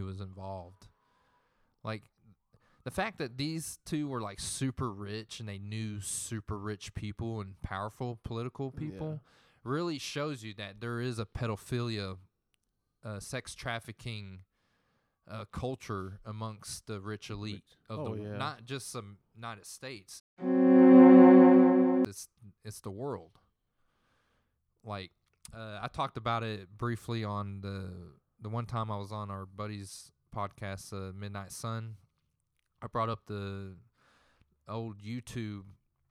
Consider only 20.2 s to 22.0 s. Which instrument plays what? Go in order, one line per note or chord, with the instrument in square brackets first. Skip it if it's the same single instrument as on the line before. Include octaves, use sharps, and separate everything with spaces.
[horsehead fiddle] F#3 C4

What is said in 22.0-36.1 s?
It's it's the world. Like uh, I talked about it briefly on the the one time I was on our buddy's podcast, uh, Midnight Sun. I brought up the old YouTube.